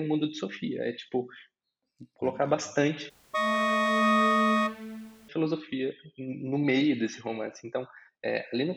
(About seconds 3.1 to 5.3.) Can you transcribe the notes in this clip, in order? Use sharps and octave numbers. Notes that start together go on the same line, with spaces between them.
A3 D#5 C#6 D#6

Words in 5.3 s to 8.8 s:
filosofia no meio desse romance. Então, é, ali no